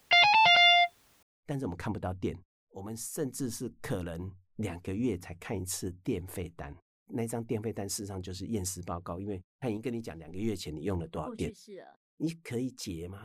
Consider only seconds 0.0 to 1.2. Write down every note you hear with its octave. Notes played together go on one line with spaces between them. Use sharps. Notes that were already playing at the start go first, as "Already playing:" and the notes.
F5
G#5
A5
F5
F5